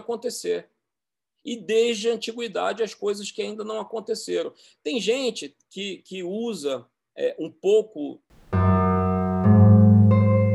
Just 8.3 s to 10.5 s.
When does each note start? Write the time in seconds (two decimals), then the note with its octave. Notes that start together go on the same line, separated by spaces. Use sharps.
8.53 F#2
9.44 G#2
10.11 C5